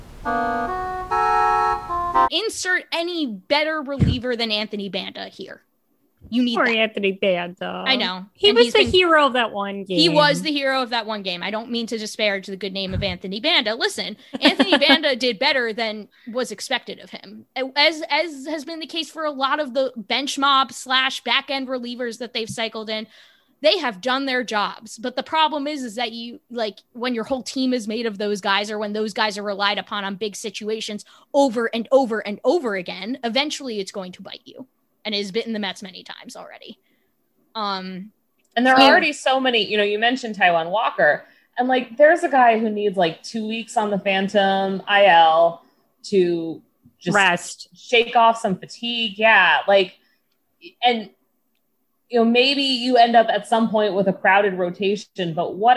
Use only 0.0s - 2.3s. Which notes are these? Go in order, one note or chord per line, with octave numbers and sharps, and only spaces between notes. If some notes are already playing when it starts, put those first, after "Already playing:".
A#3 B3 D4
F#4
F#4 A4 G#5 A#5
F4
C4 D#4 F4 G4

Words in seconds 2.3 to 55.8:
Insert any better reliever than Anthony Banda here. You need Poor that. Anthony Banda. I know. He And was the been- hero of that one game. He was the hero of that one game. I don't mean to disparage the good name of Anthony Banda. Listen, Anthony Banda did better than was expected of him, as as has been the case for a lot of the bench mob slash back end relievers that they've cycled in. They have done their jobs, but the problem is, is that you like when your whole team is made of those guys, or when those guys are relied upon on big situations over and over and over again. Eventually, it's going to bite you, and it has bitten the Mets many times already. Um, And there are So- already so many, you know, you mentioned Taijuan Walker, and like there's a guy who needs like two weeks on the Phantom IL to just Rest. shake off some fatigue. Yeah. Like, and, you know, maybe you end up at some point with a crowded rotation, but what